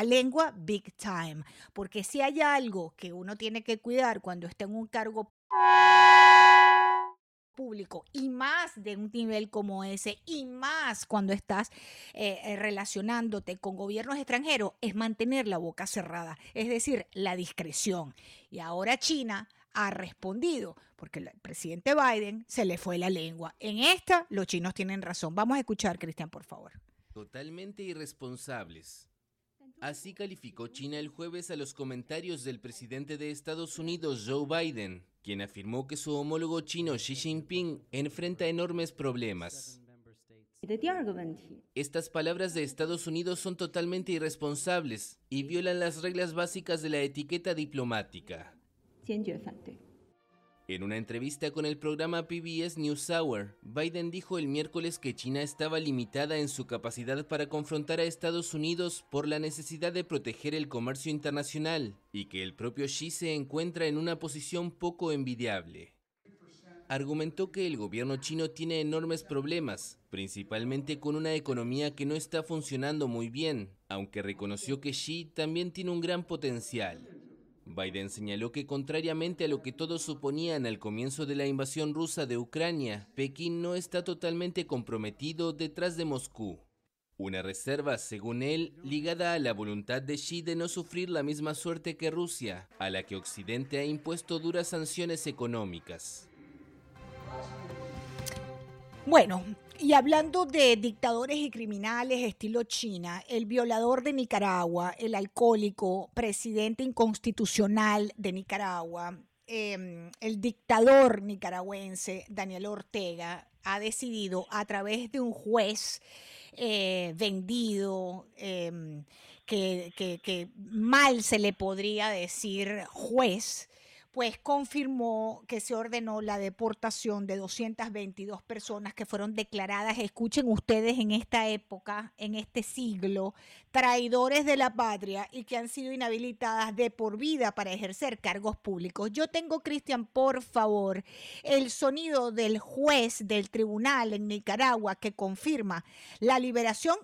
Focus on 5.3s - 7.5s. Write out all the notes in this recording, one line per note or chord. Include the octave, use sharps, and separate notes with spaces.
F#4 G#5 B5